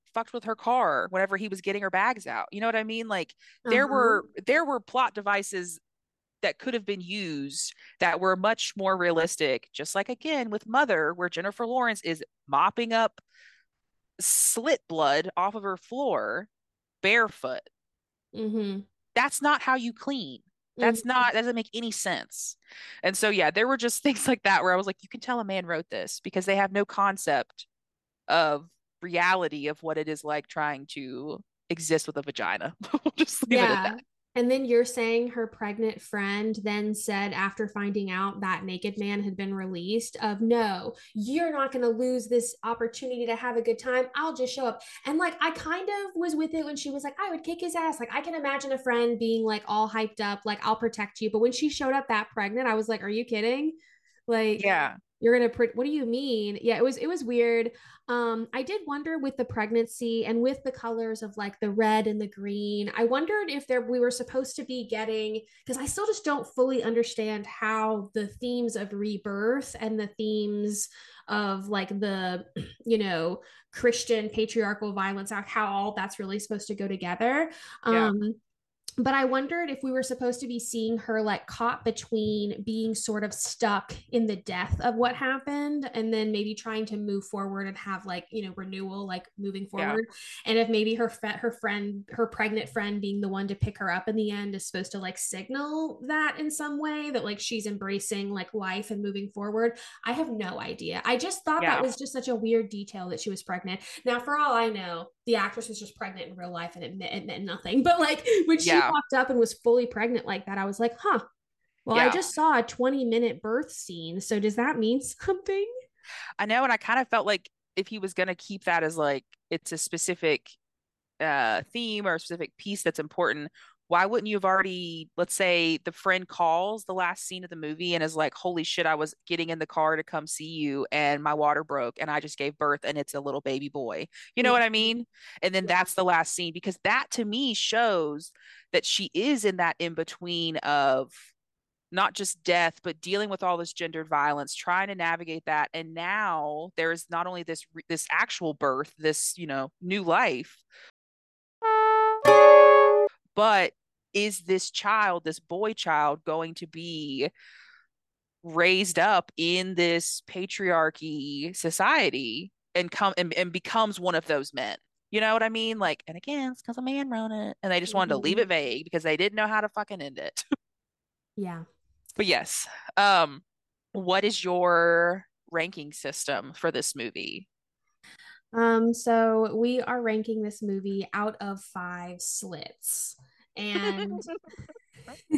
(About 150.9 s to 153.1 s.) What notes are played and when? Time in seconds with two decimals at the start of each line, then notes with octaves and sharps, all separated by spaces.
151.65 A4
152.25 D4 G#4 C#5